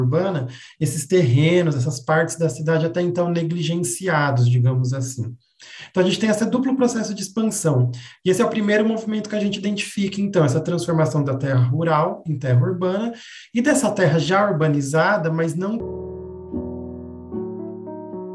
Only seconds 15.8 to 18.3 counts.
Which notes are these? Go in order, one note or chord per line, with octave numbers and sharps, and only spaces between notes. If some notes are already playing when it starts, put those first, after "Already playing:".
Already playing: E2 B2 F#3 A4
E2 B2 F#3
A2 F#3 F#4
E4
D#4
F#3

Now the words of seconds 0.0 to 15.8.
urbana esses terrenos, essas partes da cidade até então negligenciados, digamos assim. Então, a gente tem esse duplo processo de expansão. E esse é o primeiro movimento que a gente identifica, então, essa transformação da terra rural em terra urbana e dessa terra já urbanizada, mas não